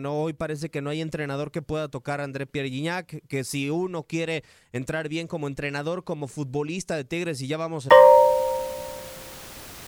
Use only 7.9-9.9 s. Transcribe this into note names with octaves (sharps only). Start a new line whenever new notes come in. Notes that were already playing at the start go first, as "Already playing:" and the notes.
C5 D5 A#5